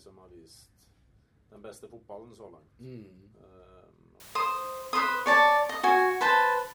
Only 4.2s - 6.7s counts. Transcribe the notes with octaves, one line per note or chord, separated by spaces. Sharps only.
C5 D#6
B4 C5 C6 D#6
C#5 D5 A5
D#5
F#4 G#5
B4 C5 A5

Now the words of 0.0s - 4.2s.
som har vist den beste fotballen så langt. Mm. Eh,